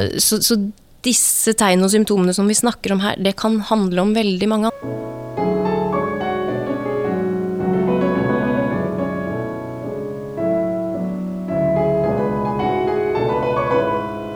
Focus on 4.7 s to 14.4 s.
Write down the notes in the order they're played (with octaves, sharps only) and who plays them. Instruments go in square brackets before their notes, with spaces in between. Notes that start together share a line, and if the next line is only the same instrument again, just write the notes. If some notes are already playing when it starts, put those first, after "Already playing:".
Already playing: [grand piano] C#5
B2 A3 C#4 E4
D2 D3 F#3 C#4 E4 G#4 G#5
A4 A5
G#2 G#3 D4 C#5 C#6
F#4 F#5
B2 G#3 B3 D4 D5
C#4 C#5
G#4
G#2 F#3 C#4 F#4
C#2 C#3 F#3 F#4
A3 A4
B3 B4
C#4 C#5
C#2 B2 A3 C#4 C#5
B3 B4
B3 B4
C#4 C#5
F#2 D3 G#3 C#4 D4 E4 D5
C#4 C#5
B2 A3 C#4 E4
C#3 G#3 D4
A2 F#3 A3 E4 E5
A2 F#3 B3 D4
D2 C#3 F#3 C#4 E4 E5
G#4 G#5
C#2 B2 G#3 D4 G#4 G#5
B4 B5
G#4 G#5
G#2 G#3 C#4 E4 F#4 F#5
G#4 G#5
C#2 B2 A3 D4 A4 A5
B4 B5
B4 B5
C#5 C#6
G#2 G#3 C#4 E4 B4 B5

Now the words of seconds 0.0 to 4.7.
så, så disse tegnene og symptomene som vi snakker om her, det kan handle om veldig mange